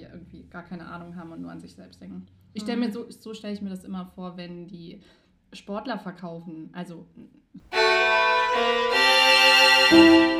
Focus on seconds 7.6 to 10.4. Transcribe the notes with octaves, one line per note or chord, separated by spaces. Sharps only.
A3 F#4 A4
B4
A#3
C4 G4 A5 F6
E4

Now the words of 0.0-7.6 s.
irgendwie gar keine Ahnung haben und nur an sich selbst denken. Ich stelle mir mm. so, so stelle ich mir das immer vor, wenn die Sportler verkaufen, also,